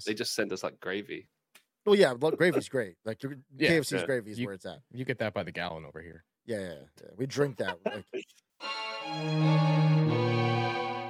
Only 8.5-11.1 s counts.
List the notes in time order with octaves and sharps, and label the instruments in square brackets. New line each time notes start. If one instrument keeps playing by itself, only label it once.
[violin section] A3 C#5 F6
[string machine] D#3 [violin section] G#5
[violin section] D4 C#5 G#5
[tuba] A#2 [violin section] B3 C#5 [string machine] G5